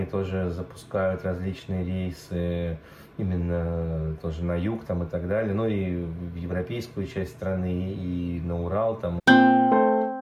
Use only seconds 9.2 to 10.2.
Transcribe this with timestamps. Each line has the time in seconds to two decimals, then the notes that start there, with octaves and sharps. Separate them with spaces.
9.27 A#2 C4 G6 F#7
9.71 A3 C5